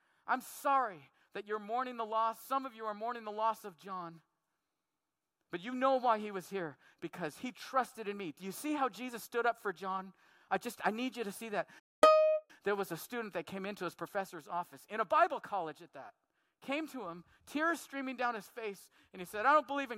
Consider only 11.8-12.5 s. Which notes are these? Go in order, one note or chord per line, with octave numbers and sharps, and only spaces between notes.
D#5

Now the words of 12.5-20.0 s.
There was a student that came into his professor's office in a Bible college at that. Came to him, tears streaming down his face, and he said, "I don't believe in